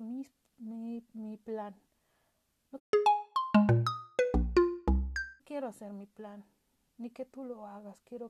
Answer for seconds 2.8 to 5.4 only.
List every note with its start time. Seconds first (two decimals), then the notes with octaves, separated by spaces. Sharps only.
2.93 G#4
3.06 G#5
3.36 C6
3.54 G#3
3.69 A#2
3.87 D#6
4.19 B4
4.34 A#1
4.57 F4
4.88 C2
5.16 G6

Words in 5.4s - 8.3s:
quiero hacer mi plan, ni que tú lo hagas, quiero